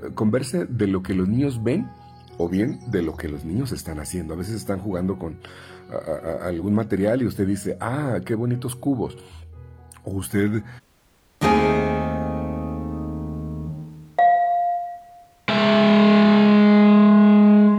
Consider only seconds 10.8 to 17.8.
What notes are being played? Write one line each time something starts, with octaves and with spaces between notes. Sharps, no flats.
D#2 D#3 A3 C4 G#4 G#5
F5
G#3 E5